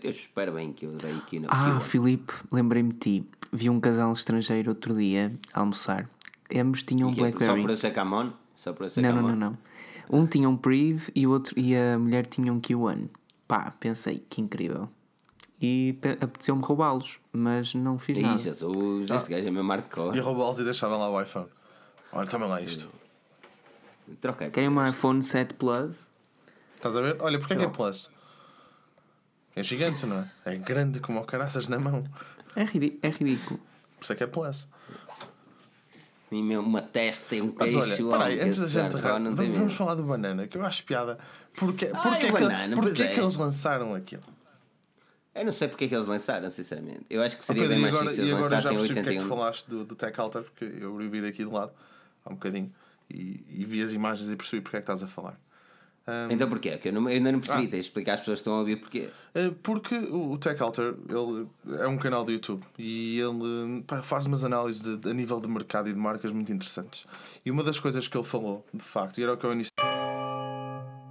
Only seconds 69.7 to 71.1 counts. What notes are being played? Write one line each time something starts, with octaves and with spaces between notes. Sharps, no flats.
C3 G#4 D5